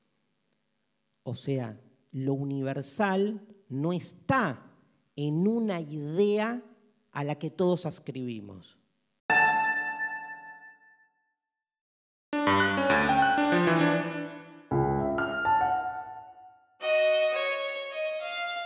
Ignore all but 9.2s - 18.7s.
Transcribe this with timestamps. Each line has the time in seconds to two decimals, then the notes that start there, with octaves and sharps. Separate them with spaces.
9.30 A5
12.33 D4
12.47 G2
12.60 F#6
12.77 C#4
12.90 D2
13.09 G5
13.22 F#6
13.38 D4
13.52 F3
13.67 E3
13.81 D4
14.71 C#2
14.99 E5
15.18 F6
15.45 A5
15.61 F#5
16.81 F#4 D#5
17.34 C#5
17.91 D#5
18.21 F5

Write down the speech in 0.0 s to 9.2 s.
O sea, lo universal no está en una idea a la que todos ascribimos.